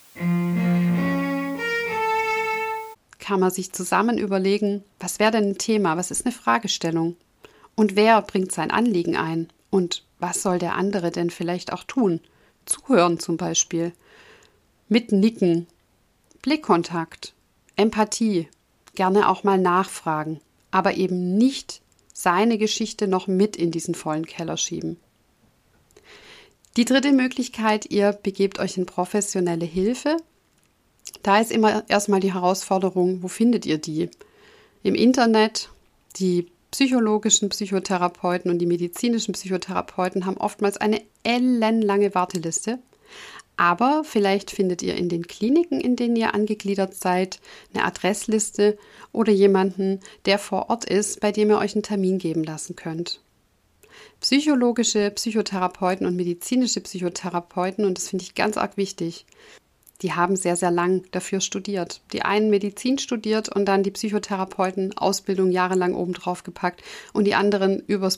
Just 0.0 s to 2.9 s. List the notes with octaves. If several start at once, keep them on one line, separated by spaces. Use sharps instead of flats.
F3
F3 A#3
C#4
A#4
A4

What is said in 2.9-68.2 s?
kann man sich zusammen überlegen, was wäre denn ein Thema, was ist eine Fragestellung und wer bringt sein Anliegen ein und was soll der andere denn vielleicht auch tun? Zuhören zum Beispiel, mitnicken, Blickkontakt, Empathie, gerne auch mal nachfragen, aber eben nicht seine Geschichte noch mit in diesen vollen Keller schieben. Die dritte Möglichkeit, ihr begebt euch in professionelle Hilfe. Da ist immer erstmal die Herausforderung, wo findet ihr die? Im Internet, die psychologischen Psychotherapeuten und die medizinischen Psychotherapeuten haben oftmals eine ellenlange Warteliste. Aber vielleicht findet ihr in den Kliniken, in denen ihr angegliedert seid, eine Adressliste oder jemanden, der vor Ort ist, bei dem ihr euch einen Termin geben lassen könnt psychologische Psychotherapeuten und medizinische Psychotherapeuten, und das finde ich ganz arg wichtig, die haben sehr, sehr lang dafür studiert. Die einen Medizin studiert und dann die Psychotherapeuten-Ausbildung jahrelang obendrauf gepackt und die anderen übers